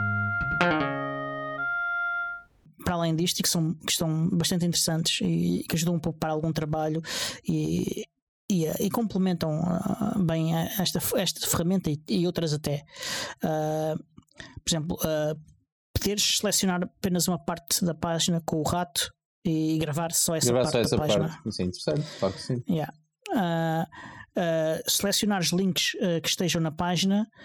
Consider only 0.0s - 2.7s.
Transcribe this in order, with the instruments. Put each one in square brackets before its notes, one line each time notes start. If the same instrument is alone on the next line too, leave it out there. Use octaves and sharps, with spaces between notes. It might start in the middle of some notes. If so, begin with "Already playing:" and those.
Already playing: [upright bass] G#2 [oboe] F5
[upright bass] C#3
D#3
F3
D#3
[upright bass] C#3 [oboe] D#5
[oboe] F5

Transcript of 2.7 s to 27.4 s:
para além disto e que, são, que estão bastante interessantes e que ajudam um pouco para algum trabalho e, e, e complementam uh, bem esta, esta ferramenta e, e outras até. Uh, por exemplo, poderes selecionar apenas uma parte da página com o rato e gravar só essa gravar parte só essa da página. Parte. Isso é interessante, claro que sim. Yeah. Uh, selecionar os links uh, que estejam na página